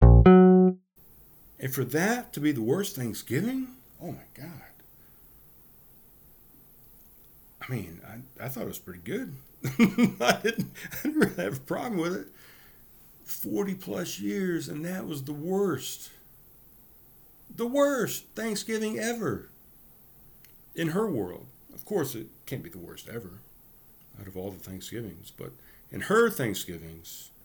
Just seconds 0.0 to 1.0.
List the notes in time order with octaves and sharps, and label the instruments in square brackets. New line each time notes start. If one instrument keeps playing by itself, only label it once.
[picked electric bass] A#1
F#3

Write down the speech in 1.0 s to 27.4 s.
And for that to be the worst Thanksgiving? Oh my God. I mean, I, I thought it was pretty good. I, didn't, I didn't really have a problem with it. 40 plus years, and that was the worst. The worst Thanksgiving ever. In her world. Of course, it can't be the worst ever out of all the Thanksgivings, but in her Thanksgivings,